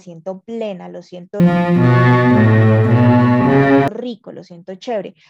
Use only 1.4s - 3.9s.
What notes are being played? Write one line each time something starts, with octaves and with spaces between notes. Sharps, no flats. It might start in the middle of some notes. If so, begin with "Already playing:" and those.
Already playing: F3
B2
A2
B2
C#3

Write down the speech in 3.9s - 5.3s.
rico, lo siento chévere.